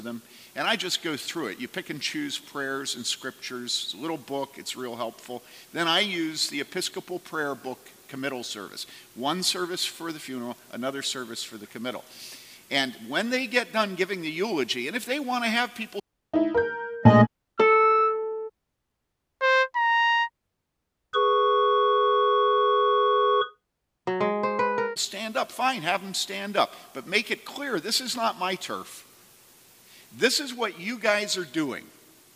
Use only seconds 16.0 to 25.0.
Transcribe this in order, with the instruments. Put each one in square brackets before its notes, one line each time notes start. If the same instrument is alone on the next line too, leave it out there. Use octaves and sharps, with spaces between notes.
[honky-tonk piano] D#4 E4
A#4 G6
[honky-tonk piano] A#1 G#5 F#7 [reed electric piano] A#2 A3 [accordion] G#3 D#5
[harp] A4 [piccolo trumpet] E6
[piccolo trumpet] C5
A#5
[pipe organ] G#4 B4 C#6
[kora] F#3
G#3
C5
B4
A#4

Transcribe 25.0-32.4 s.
stand up, fine, have them stand up. But make it clear this is not my turf. This is what you guys are doing.